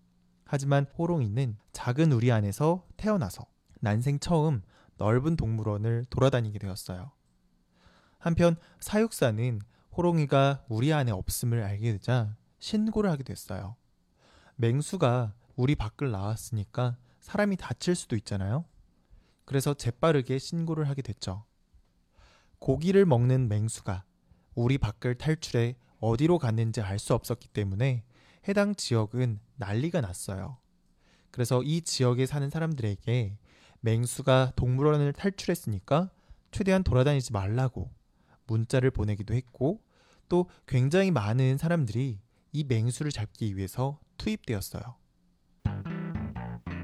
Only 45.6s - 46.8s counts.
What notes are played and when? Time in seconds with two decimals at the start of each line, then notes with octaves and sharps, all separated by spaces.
45.65 G2 D3
45.85 E3 G3
46.14 D#2 G#2 A3
46.35 A#1
46.66 F2 D3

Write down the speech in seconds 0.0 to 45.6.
하지만 호롱이는 작은 우리 안에서 태어나서 난생 처음 넓은 동물원을 돌아다니게 되었어요. 한편 사육사는 호롱이가 우리 안에 없음을 알게 되자 신고를 하게 됐어요. 맹수가 우리 밖을 나왔으니까 사람이 다칠 수도 있잖아요. 그래서 재빠르게 신고를 하게 됐죠. 고기를 먹는 맹수가 우리 밖을 탈출해 어디로 갔는지 알 수 없었기 때문에 해당 지역은 난리가 났어요. 그래서 이 지역에 사는 사람들에게 맹수가 동물원을 탈출했으니까 최대한 돌아다니지 말라고 문자를 보내기도 했고 또 굉장히 많은 사람들이 이 맹수를 잡기 위해서 투입되었어요.